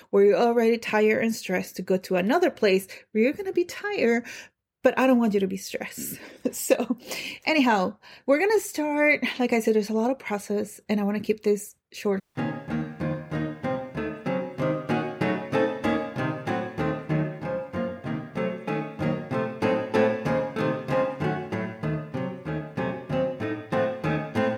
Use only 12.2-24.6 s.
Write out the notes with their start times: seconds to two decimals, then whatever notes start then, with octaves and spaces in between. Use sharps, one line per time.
12.37 C3 D#3 A#3 C#4
12.68 D#2 D#3 A#3
13.00 F2 D#3 A#3 F4
13.31 D#2 D#3 A#3 D#4
13.63 C#2 C3 F3 C4
13.95 D#2 D#3 A3
14.26 C#3 F#3 C4
14.58 C#2 C3 D#3
14.89 D#3 A#3 C#4 F#4
15.21 C#3 F#3 A3 D#4 F#4
15.52 C#3 A3 C4 D#4 A4
15.84 D#2 D#3 A#3 C#4
16.16 C2 C3 D#3
16.47 A2 F#3 C4 F#4
16.78 D#2 D#3 A3 C4
17.09 D#2 D#3 F#3 A3 D#4
17.42 C#2 C#3 F3
17.73 F#2 F3 A#3 F4
18.04 C#2 C3 D#3 A#3
18.35 C2 C3 F#3 A3
18.67 D#3 A3 C#4
18.99 F2 D#3 F#3 A#3
19.31 C3 F3 A3
19.62 A2 F#3 C4 D#4 A4
19.94 A2 A3 C4 F#4 A4
20.25 D#2 C#3 F3 A#3
20.56 C3 D#3 A3
20.88 C#2 C#3 F3 C4
21.20 F#2 D#3 A3 C#4 F#4
21.52 A2 F#3 A3
21.83 D#2 D#3 A3
22.14 C3 D#3 F#3
22.45 D#2 D#3 A3 C#4
22.77 F2 C3 F#3 A3 C#4
23.09 D#2 C#3 F#3 C4
23.40 A2 A3 D#4
23.72 A2 F3 A3 C4 F#4
24.04 D#2 D#3 A3 C#4
24.35 A2 A3 C4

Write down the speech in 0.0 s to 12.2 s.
where you're already tired and stressed to go to another place where you're going to be tired. But I don't want you to be stressed. so anyhow, we're going to start. Like I said, there's a lot of process and I want to keep this short